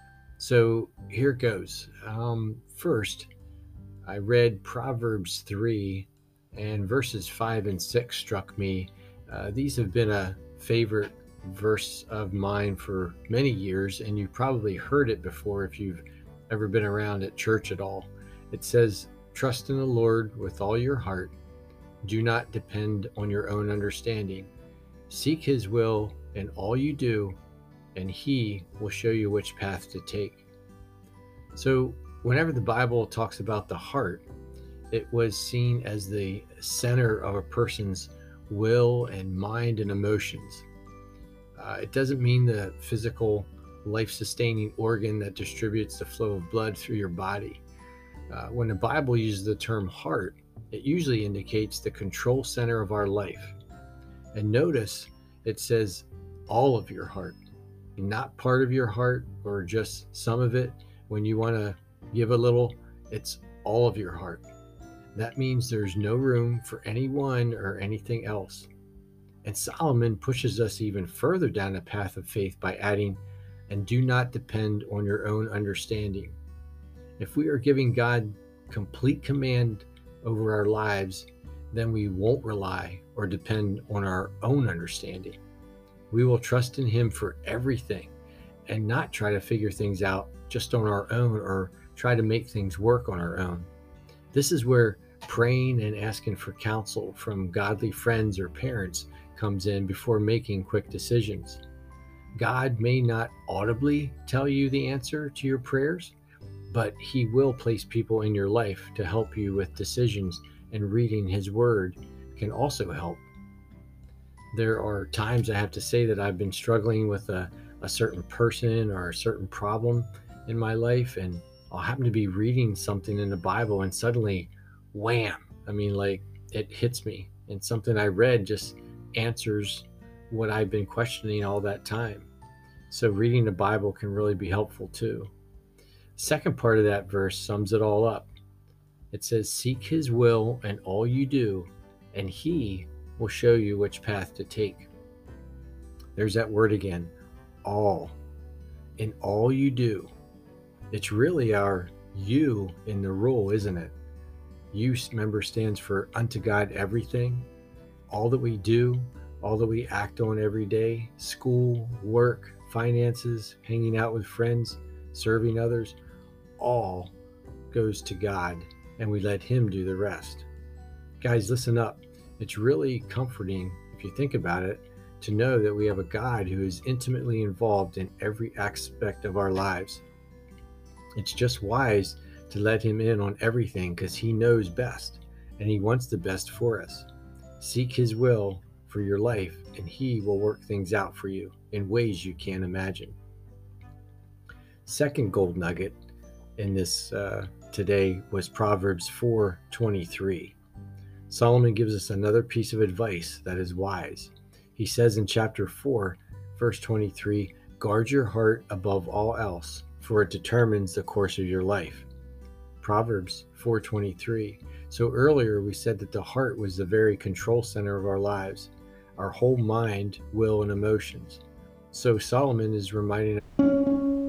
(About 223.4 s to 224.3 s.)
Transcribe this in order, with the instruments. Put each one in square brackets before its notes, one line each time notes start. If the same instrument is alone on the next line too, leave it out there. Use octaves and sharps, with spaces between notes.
[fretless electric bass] C#4
C#4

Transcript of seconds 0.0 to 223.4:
So here goes. Um, first, I read Proverbs 3, and verses 5 and 6 struck me. Uh, these have been a favorite verse of mine for many years, and you've probably heard it before if you've ever been around at church at all. It says, Trust in the Lord with all your heart. Do not depend on your own understanding. Seek his will in all you do, and he will show you which path to take. So, whenever the Bible talks about the heart, it was seen as the center of a person's will and mind and emotions. Uh, it doesn't mean the physical, life sustaining organ that distributes the flow of blood through your body. Uh, when the Bible uses the term heart, it usually indicates the control center of our life. And notice it says all of your heart, not part of your heart or just some of it. When you want to give a little, it's all of your heart. That means there's no room for anyone or anything else. And Solomon pushes us even further down the path of faith by adding, and do not depend on your own understanding. If we are giving God complete command over our lives, then we won't rely or depend on our own understanding. We will trust in Him for everything and not try to figure things out just on our own or try to make things work on our own. This is where praying and asking for counsel from godly friends or parents comes in before making quick decisions. God may not audibly tell you the answer to your prayers, but He will place people in your life to help you with decisions, and reading His Word can also help. There are times I have to say that I've been struggling with a, a certain person or a certain problem in my life, and I'll happen to be reading something in the Bible, and suddenly, wham! I mean, like it hits me, and something I read just answers what I've been questioning all that time. So, reading the Bible can really be helpful too. Second part of that verse sums it all up. It says, Seek his will in all you do, and he will show you which path to take. There's that word again all. In all you do. It's really our you in the rule, isn't it? You, member, stands for unto God everything. All that we do, all that we act on every day, school, work, finances, hanging out with friends, serving others, all goes to God and we let Him do the rest. Guys, listen up. It's really comforting, if you think about it, to know that we have a God who is intimately involved in every aspect of our lives. It's just wise to let Him in on everything because He knows best and He wants the best for us. Seek His will for your life, and He will work things out for you in ways you can't imagine. Second gold nugget in this uh, today was Proverbs 4:23. Solomon gives us another piece of advice that is wise. He says in chapter 4, verse 23, "Guard your heart above all else, for it determines the course of your life." Proverbs 4:23. So earlier we said that the heart was the very control center of our lives, our whole mind, will and emotions. So Solomon is reminding